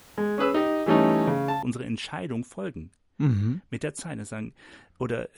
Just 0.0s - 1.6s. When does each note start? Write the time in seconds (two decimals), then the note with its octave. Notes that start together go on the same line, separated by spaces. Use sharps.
0.18 G#3
0.38 C#4 G#4 B4 E6
0.54 D#4 G4 D#5
0.86 E3 G3 A3 C#4 D#4
1.27 C#3
1.48 A5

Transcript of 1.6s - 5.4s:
unsere Entscheidung folgen Mhm. mit der Zeit. Das sagen oder